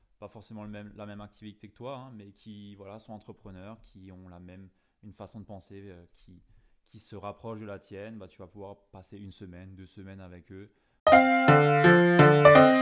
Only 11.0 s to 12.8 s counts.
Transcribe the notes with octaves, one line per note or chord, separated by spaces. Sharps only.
D#5
C4 F5
D3
F3
D3
D5
C4 D#5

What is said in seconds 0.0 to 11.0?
pas forcément la même activité que toi, hein, mais qui voilà, sont entrepreneurs, qui ont la même, une façon de penser qui, qui se rapproche de la tienne. Bah, tu vas pouvoir passer une semaine, deux semaines avec eux.